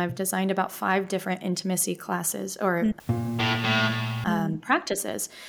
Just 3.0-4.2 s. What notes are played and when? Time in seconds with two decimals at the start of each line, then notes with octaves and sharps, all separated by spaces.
3.09 A#2
3.40 A2
3.65 A2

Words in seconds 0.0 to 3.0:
I've designed about five different intimacy classes or mm-hmm.